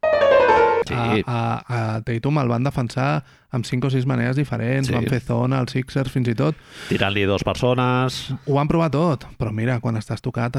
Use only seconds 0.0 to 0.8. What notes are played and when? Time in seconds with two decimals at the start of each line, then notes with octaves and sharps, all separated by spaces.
0.03 D#5
0.13 D5
0.21 C#5
0.31 C5
0.40 B4
0.48 A4
0.56 A#4